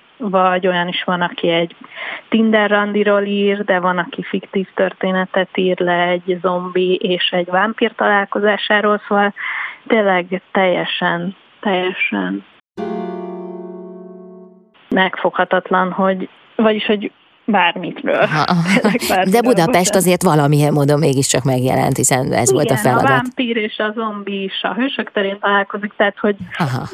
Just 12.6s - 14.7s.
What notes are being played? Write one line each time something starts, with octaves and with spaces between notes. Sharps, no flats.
F#3 A3 F4 G4 G#4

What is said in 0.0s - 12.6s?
vagy olyan is van, aki egy Tinder randiról ír, de van, aki fiktív történetet ír le egy zombi és egy vámpír találkozásáról, szóval tényleg teljesen, teljesen